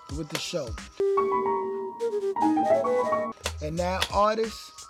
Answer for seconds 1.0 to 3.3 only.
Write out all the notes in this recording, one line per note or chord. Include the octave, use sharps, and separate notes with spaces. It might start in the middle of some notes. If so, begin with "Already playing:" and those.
Already playing: G4
C#6
B5
A#5
A#4
G#4
G4
A#5
D#4 G#5
G5
D#5
C#5 E5
B4 C#6
B5
D#5
C#6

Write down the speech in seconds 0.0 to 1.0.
with the show.